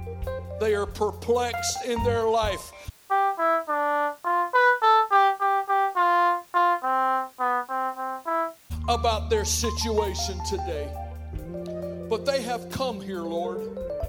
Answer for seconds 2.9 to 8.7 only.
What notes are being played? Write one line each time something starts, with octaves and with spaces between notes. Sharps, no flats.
G4
E4
D4
F4
B4
A4
G4
G4
G4
F4
F4
C4
B3
C4
C4
E4